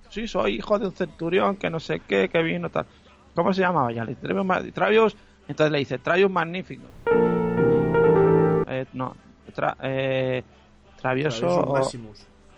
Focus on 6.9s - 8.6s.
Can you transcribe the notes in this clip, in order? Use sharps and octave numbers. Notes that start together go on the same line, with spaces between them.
A#4
A#1 A#2 A4
D2 C3 E3 A#4
A#4
A1 G2 E3 A4
G4
A4
A#4